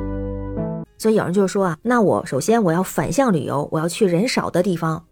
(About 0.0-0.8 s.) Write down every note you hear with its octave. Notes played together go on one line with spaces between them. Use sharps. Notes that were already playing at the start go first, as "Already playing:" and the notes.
Already playing: G1 G2 G3 D4 B4
E3 A3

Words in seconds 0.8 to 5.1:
所以有人就说啊，那我首先我要反向旅游，我要去人少的地方。